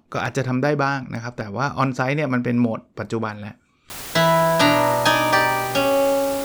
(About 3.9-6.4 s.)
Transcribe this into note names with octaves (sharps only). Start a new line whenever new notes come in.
E3 E4
B2 D4 A#5
D#4 D5 G#5
G4 D5
C#4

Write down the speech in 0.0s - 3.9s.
ก็อาจจะทำได้บ้างนะครับ แต่ว่าออนไซต์เนี่ยมันเป็นโหมดปัจจุบันแล้ว